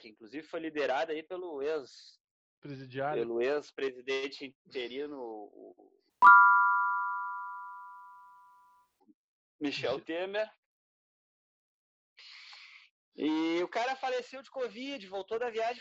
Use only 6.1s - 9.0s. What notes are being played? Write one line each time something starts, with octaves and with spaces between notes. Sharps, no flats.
B5 D6 F6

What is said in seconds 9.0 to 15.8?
Michel Temer. E o cara faleceu de Covid, voltou da viagem